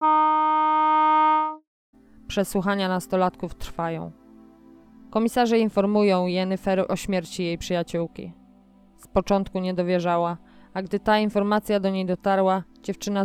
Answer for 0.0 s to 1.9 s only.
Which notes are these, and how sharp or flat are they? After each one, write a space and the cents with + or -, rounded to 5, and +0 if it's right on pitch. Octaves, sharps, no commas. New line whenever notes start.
D#4 -10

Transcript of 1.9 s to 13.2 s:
Przesłuchania nastolatków trwają. Komisarze informują Jennifer o śmierci jej przyjaciółki. Z początku nie dowierzała, a gdy ta informacja do niej dotarła, dziewczyna